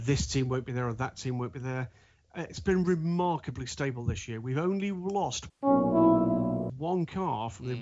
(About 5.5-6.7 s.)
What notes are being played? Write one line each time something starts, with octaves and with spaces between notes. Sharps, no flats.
B1 A#2 C#4
E4